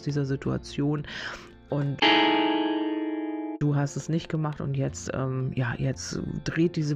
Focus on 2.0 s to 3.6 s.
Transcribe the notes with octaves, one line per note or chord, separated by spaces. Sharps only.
D#4 E4 G#4 A4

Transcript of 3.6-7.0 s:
du hast es nicht gemacht und jetzt, ähm, ja, jetzt dreht diese